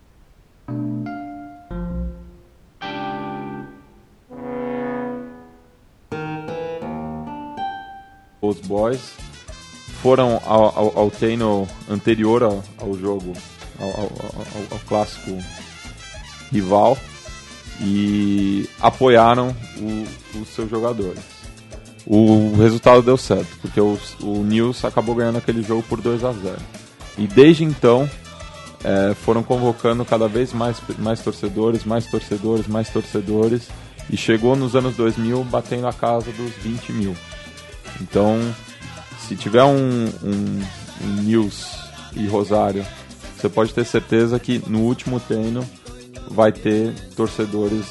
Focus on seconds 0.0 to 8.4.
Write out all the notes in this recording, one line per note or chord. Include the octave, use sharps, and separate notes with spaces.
B2 A3 D4
F5
G1 F3
B1
C#2 D4 G4 G5
E2 C#3 B3
D#3
E3
D#2
D4
G5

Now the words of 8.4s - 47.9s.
Old Boys foram ao, ao, ao treino anterior ao, ao jogo, ao, clássico rival, e apoiaram o- os seus jogadores o resultado deu certo, porque o, o Nils acabou ganhando aquele jogo por 2 a 0 E desde então é, foram convocando cada vez mais, mais torcedores, mais torcedores, mais torcedores, e chegou nos anos 2000 batendo a casa dos 20 mil. Então, se tiver um, um, em News e Rosário, você pode ter certeza que no último treino vai ter torcedores